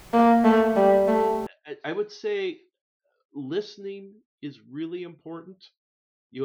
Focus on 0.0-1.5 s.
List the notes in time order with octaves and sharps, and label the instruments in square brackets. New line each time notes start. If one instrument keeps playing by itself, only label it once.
[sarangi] A#3
A3
G3
A3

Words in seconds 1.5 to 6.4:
I, I would say listening is really important. You